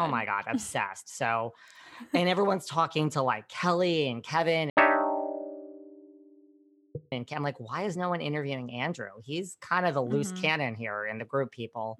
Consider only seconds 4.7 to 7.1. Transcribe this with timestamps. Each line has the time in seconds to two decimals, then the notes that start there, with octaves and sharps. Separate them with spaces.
4.77 D4 D#4 G4 C#5 E5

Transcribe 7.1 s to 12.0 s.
And I'm like, why is no one interviewing Andrew? He's kind of the loose Mhm. cannon here in the group people.